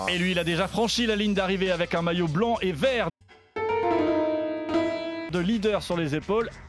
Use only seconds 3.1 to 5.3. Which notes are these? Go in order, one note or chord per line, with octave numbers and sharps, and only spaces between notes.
A4
A#4
F4
E4
D#4
E4
D#4
E4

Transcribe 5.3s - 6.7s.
de leader sur les épaules.